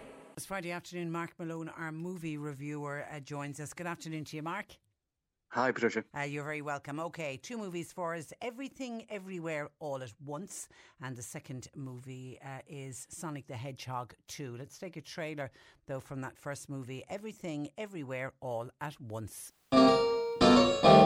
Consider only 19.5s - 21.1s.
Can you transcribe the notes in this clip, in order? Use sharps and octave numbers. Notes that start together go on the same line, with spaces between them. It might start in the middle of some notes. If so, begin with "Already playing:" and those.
C3 A#3
A#4
B2 A#3 F4 A4
C#5
D#2 F3 G3 A3